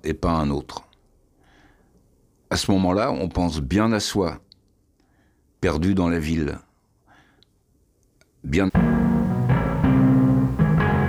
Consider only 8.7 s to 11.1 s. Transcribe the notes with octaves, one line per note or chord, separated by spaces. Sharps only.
G#1 D2 F#3 A#3
B2
A1 G#2 C3 E3
B1 C#3 G3 C4
D#3 E3 G#3
F#1 E2 G#2 G#3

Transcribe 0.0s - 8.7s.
et pas un autre. À ce moment-là, on pense bien à soi, perdu dans la ville. Bien